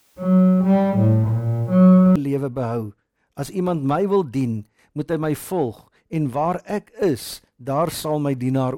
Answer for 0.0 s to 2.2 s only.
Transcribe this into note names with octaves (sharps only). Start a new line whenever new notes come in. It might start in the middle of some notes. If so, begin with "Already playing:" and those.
F#3
G3
A2
A#2
F#3